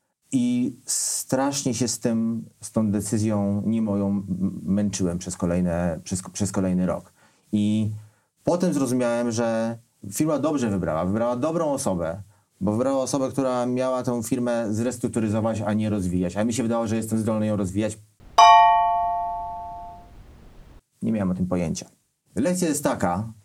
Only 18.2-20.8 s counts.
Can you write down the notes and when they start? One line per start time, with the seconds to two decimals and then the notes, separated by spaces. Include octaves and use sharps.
18.38 F5 A5 C#6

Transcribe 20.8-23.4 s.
Nie miałem o tym pojęcia. Lekcja jest taka,